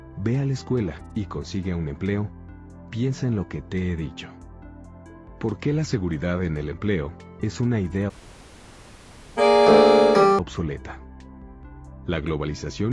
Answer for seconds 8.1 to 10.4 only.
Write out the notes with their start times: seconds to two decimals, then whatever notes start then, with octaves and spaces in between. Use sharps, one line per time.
9.38 A#3 G#4 D5
9.67 D2
10.15 G3